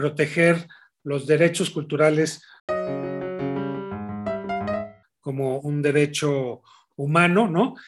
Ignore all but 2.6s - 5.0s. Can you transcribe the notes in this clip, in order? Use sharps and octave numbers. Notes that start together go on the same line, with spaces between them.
F#3 D#5
C#3
F#3
F#3
C#3
G3
G3
G#2
G#2
G3 E5
G3
F5
G#2
D#5
E5